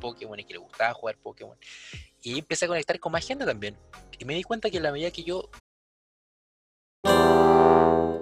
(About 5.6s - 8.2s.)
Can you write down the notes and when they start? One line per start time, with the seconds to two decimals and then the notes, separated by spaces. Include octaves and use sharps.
7.05 E2 G3 G4 C5 D5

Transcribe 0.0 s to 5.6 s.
Pokémon y que le gustaba jugar Pokémon. Y empecé a conectar con más gente también. Y me di cuenta que en la medida que yo